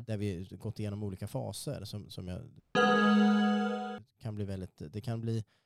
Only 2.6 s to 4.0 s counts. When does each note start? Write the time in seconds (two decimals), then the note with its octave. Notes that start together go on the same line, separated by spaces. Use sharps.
2.75 G#3 A#4 B4 F#5 F6 F#7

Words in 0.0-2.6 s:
där vi gått igenom olika faser som, som jag,